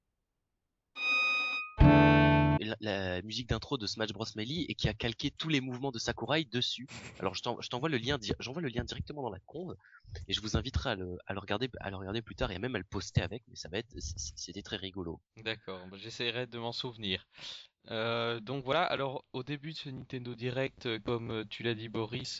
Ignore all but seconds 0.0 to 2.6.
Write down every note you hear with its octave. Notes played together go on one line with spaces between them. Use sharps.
D#6
E2 D3 A3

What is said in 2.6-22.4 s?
la, musique d'intro de Smash Bros Melee et qui a calqué tous les mouvements de Sakurai dessus. Alors je t'envoie le lien, j'envoie le lien directement dans la conve et je vous inviterai à le, à le regarder, à le regarder plus tard et même à le poster avec. Mais ça va être, c'était très rigolo. D'accord, bah, j'essaierai de m'en souvenir. Euh, donc voilà, alors au début de ce Nintendo Direct, comme tu l'as dit Boris,